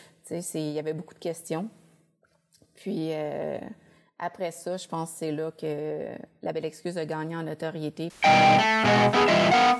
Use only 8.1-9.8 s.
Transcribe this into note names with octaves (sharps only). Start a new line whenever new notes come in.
B2 D#3 G3 D#5 G5
A3
B2 G#3 F#4
A3 B3 G#4
E3 G3 F4 D#5 E5
B3 A#4 F5 F#5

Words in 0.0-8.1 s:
Tu sais, il y avait beaucoup de questions. Puis euh, après ça, je pense que c'est là que la belle excuse a gagné en notoriété